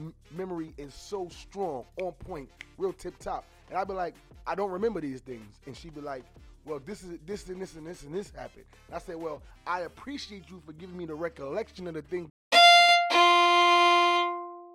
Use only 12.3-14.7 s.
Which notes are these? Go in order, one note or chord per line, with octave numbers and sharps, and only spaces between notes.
F5
F4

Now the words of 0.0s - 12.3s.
memory is so strong, on point, real tip top. And I'd be like, I don't remember these things, and she'd be like, Well, this is this and this and this and this happened. And I said, Well, I appreciate you for giving me the recollection of the things